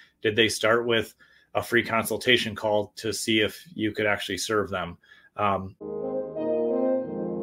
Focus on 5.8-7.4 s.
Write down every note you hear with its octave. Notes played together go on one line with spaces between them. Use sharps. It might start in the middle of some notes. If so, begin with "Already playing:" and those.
Already playing: D#2 D#3 G#3
C4 C5
A#2 A#3 D#4 D#5
C4 C5
F2 D#3 G#3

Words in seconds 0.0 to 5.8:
Did they start with a free consultation call to see if you could actually serve them? Um,